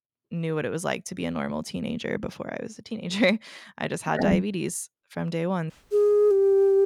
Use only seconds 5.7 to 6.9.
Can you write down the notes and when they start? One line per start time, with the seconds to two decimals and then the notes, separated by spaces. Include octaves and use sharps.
5.92 G#4
6.31 G4